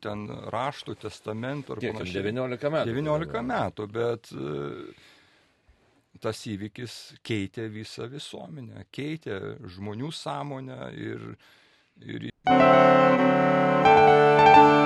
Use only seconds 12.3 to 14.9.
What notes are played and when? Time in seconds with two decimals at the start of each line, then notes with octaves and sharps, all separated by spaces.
12.47 D3 F#3 C4 F#5
12.60 E5
12.73 F#5
13.16 D3 F#3 C4
13.85 D3 A3 D4 A4 G5
13.97 G5
14.07 F#5
14.39 A5
14.46 G5
14.53 D3 A3 D4 A4 A5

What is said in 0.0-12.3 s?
ten raštų, testamentų ar panašiai. 19 metų. 19 metų, bet e, tas įvykis keitė visą visuomenę, keitė žmonių sąmonę ir, ir